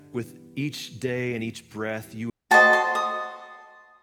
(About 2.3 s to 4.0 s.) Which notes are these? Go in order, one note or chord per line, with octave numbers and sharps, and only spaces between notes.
F#4 C5 D#5 A5
C6
D#6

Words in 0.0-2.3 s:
with each day and each breath, you